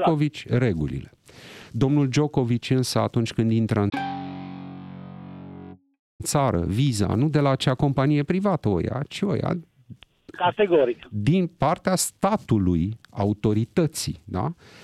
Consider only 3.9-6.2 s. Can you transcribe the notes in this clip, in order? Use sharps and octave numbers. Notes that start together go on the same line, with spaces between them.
F#2 C#3 C#4 G5